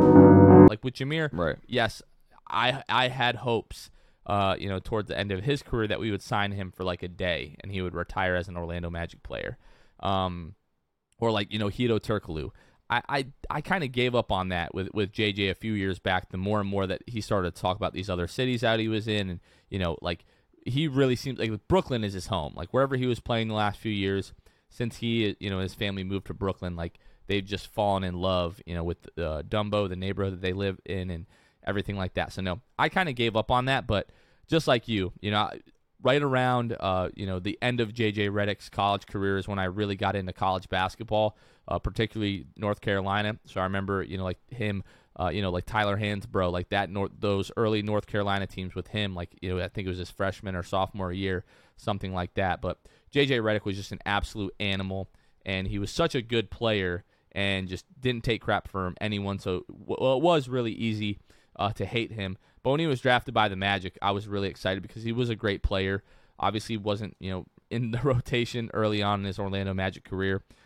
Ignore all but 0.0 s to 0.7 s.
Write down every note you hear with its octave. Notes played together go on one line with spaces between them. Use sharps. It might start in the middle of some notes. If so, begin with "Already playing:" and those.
Already playing: G2 D3 F#3 B3 D#4
G2
D3 F#3 B3